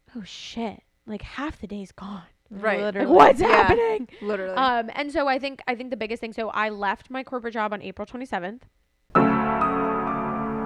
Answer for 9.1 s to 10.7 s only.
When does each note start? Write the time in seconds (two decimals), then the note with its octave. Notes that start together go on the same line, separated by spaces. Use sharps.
9.15 D2 C#3 F#3 A3 C#4 E6
9.61 D#6
10.07 D6